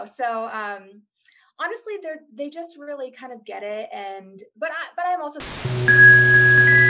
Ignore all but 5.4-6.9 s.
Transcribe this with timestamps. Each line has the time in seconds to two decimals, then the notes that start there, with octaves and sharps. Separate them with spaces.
5.65 B2
5.88 G#6
6.34 G#6
6.58 G#6
6.67 B6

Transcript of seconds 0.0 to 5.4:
So um honestly they're they just really kind of get it and but i but i'm also